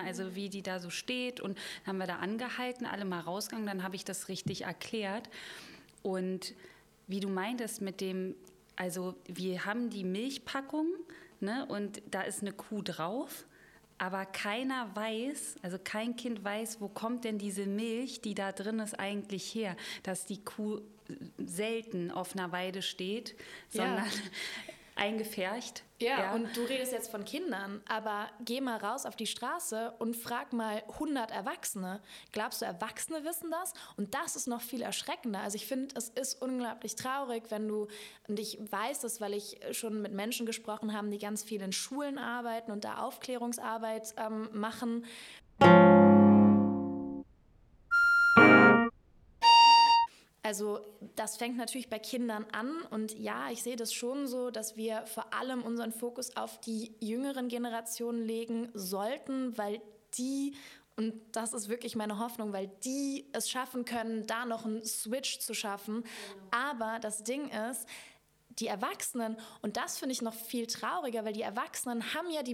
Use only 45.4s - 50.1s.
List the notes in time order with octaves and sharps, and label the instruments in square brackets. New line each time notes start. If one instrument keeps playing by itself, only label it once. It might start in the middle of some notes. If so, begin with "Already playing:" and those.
[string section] G#2 [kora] F3 C#4
[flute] F6
[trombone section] G#2 C3 [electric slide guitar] A#3 A#4
[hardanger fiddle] A#5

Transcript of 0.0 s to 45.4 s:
Also wie die da so steht und haben wir da angehalten, alle mal rausgegangen, dann habe ich das richtig erklärt. Und wie du meintest mit dem, also wir haben die Milchpackung ne, und da ist eine Kuh drauf aber keiner weiß, also kein Kind weiß, wo kommt denn diese Milch, die da drin ist, eigentlich her, dass die Kuh selten auf einer Weide steht, sondern ja. Eingefärcht. Ja, ja, und du redest jetzt von Kindern, aber geh mal raus auf die Straße und frag mal 100 Erwachsene. Glaubst du, Erwachsene wissen das? Und das ist noch viel erschreckender. Also ich finde, es ist unglaublich traurig, wenn du, und ich weiß das, weil ich schon mit Menschen gesprochen habe, die ganz viel in Schulen arbeiten und da Aufklärungsarbeit ähm, machen,